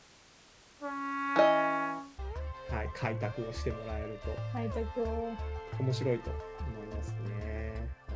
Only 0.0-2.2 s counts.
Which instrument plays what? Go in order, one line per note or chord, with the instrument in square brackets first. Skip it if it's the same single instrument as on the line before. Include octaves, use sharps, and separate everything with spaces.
[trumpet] C#4
[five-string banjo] E3 D#5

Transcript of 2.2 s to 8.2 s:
うはい、開拓をしてもらえると開拓を。面白いと思いますね。